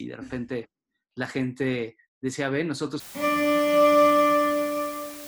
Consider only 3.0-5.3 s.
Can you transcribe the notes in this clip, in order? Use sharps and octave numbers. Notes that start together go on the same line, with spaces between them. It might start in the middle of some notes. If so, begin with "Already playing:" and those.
D4 D5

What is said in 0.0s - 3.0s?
y de repente la gente decía, ve, nosotros